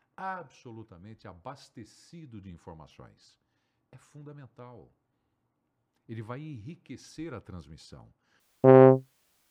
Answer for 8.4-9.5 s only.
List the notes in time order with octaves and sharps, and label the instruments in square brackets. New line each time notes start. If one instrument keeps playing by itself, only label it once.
[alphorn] C3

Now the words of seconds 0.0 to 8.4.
absolutamente abastecido de informações. É fundamental. Ele vai enriquecer a transmissão,